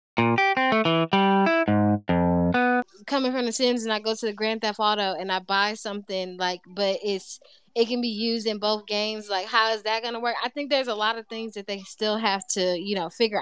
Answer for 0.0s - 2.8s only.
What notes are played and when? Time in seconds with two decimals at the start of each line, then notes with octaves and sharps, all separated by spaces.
0.18 A#2
0.38 G4
0.57 C4
0.72 A3
0.85 E3
1.13 G3
1.46 E4
1.68 G#2
2.09 F2
2.54 B3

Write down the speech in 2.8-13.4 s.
coming from the Sims and I go to the Grand Theft Auto and I buy something like but it's it can be used in both games. Like, how is that going to work? I think there's a lot of things that they still have to, you know, figure